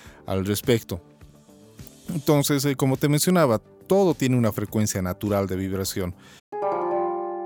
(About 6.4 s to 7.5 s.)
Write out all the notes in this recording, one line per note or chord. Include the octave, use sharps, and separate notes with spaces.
G#4
G3
F3
F4
G3